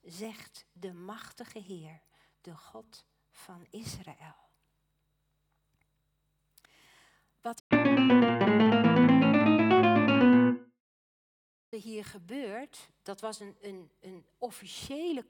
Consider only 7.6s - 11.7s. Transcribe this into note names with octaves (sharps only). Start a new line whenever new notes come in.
A#2 D4
C#4
A#2
C4
A#2 B3
A#3
A#2
G3
A2 G#3
A3
A2
A#3
E3 A#3
B3
A2
C4
A2 C#4
D4
A2
D#4
A2 E4
F#4
A2
F4
A#2 D4
C#4
A#2
B3
A#2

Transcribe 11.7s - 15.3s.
er hier gebeurt, dat was een, een, een officiële